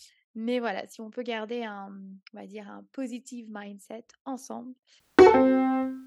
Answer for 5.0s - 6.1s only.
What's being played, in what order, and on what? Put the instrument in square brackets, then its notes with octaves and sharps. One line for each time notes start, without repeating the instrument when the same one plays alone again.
[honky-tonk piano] F#4
A4
C4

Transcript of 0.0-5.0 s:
Mais voilà, si on peut garder un, on va dire, un positive mindset ensemble,